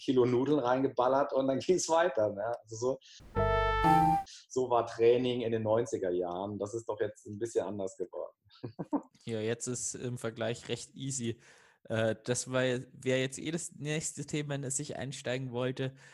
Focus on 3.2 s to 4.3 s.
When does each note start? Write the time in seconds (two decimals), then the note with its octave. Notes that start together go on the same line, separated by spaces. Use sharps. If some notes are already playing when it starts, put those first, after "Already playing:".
3.36 G1 A4 A#4 E5
3.84 C#2 E3 D#4 G5 A5